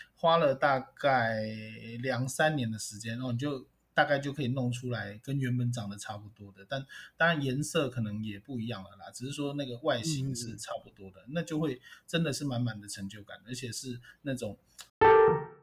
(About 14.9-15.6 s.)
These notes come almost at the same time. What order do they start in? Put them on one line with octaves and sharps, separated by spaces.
A4 G4 A#4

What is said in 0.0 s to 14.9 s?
花了大概两三年的时间，然后你就大概就可以弄出来跟原本长得差不多的，但当然颜色可能也不一样了啦，只是说那个外形是差不多的，嗯、那就会真的是满满的成就感，而且是那种